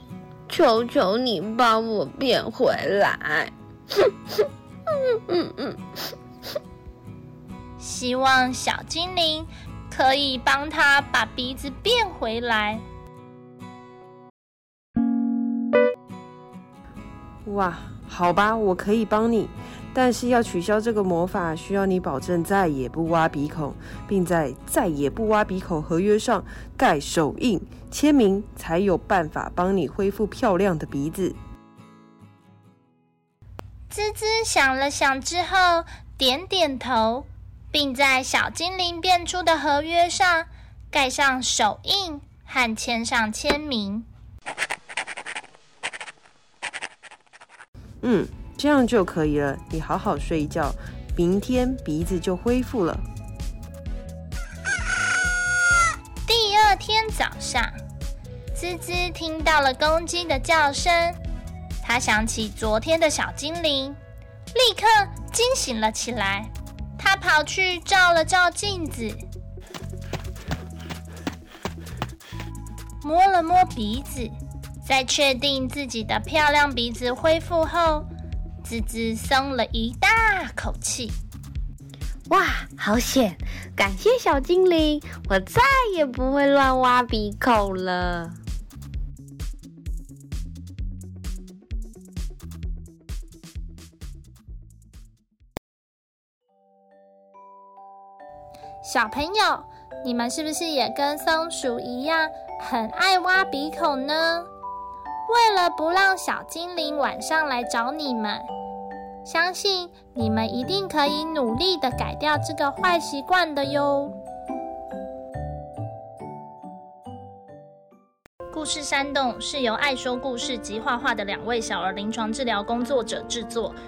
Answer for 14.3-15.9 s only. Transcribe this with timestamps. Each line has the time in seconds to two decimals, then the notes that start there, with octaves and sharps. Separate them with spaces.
14.96 A#3 C#4
15.73 B4 D5